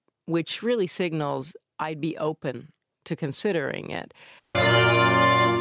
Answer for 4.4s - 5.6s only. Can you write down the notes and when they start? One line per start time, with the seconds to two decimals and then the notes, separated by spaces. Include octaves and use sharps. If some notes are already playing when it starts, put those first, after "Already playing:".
4.55 F#2 A#2 F4 D5 D6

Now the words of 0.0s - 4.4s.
which really signals I'd be open to considering it.